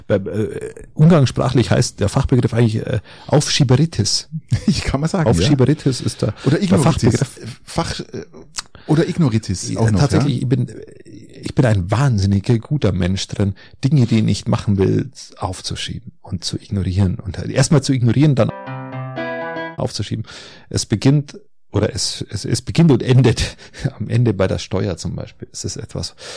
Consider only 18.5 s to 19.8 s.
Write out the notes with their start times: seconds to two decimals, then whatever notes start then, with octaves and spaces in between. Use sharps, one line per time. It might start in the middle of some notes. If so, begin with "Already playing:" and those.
Already playing: G3 C4
18.67 C3
18.92 C3
19.16 B3 E4
19.41 E3
19.56 E4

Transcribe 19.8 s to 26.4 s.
aufzuschieben. Es beginnt oder es, es, es beginnt und endet am Ende bei der Steuer zum Beispiel. Es ist etwas,